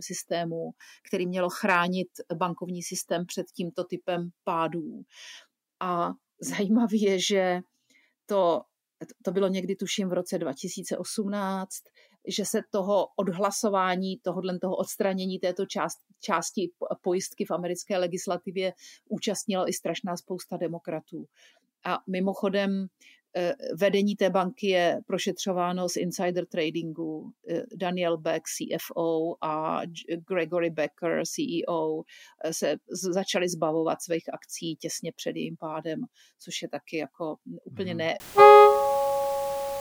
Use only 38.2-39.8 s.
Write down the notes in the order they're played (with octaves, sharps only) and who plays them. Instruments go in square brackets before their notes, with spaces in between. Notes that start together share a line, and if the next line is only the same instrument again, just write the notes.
[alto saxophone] G#4 [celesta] C#5 G#5 C#6